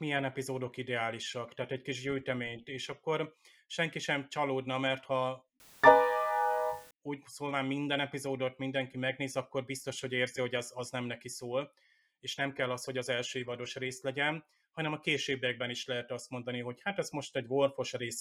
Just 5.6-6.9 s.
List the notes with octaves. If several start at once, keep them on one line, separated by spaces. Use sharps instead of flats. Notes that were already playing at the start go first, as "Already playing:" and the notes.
B4 D#5 G#5 A#5 D6 A6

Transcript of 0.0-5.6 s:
milyen epizódok ideálisak, tehát egy kis gyűjteményt, és akkor senki sem csalódna, mert ha